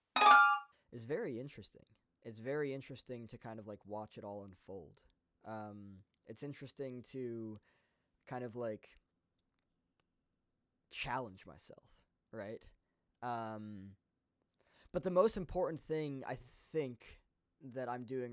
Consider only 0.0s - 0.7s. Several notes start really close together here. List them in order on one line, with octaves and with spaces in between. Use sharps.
D#6 G#5 D6 F6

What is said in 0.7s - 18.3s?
is very interesting. It's very interesting to kind of like watch it all unfold. Um, it's interesting to kind of like challenge myself, right? Um, but the most important thing I think that I'm doing